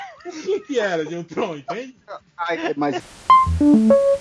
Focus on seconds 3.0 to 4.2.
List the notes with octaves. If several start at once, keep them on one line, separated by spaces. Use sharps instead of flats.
C6
E2
D4
A3
C#5